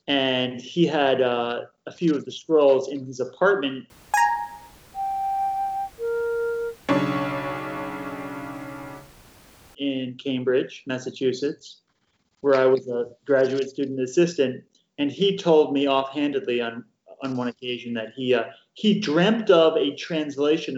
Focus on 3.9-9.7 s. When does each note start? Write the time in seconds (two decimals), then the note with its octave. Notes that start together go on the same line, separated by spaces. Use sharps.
4.14 G#5 A#5
4.95 G5
5.99 A#4
6.89 B1 C#3 D4 C#5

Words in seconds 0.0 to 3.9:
and he had uh, a few of the scrolls in his apartment